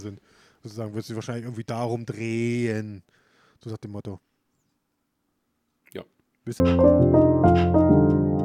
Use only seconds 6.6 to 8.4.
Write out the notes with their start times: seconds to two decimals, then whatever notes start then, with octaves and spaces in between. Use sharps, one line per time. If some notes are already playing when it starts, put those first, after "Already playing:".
Already playing: F2 C4 C5
6.79 C5
6.83 D4 D5
6.99 C3 F3
7.14 D#4 D#5
7.44 F2 F4 F5
7.74 D#4 D#5
7.89 D3 G3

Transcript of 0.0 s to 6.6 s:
sind. Sozusagen wird sich wahrscheinlich irgendwie darum drehen. So nach dem Motto. Wisst